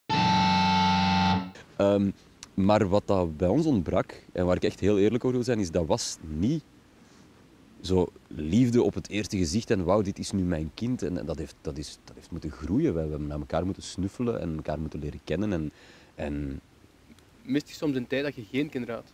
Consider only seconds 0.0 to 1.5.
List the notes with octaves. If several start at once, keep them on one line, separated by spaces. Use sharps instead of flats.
F#2 A4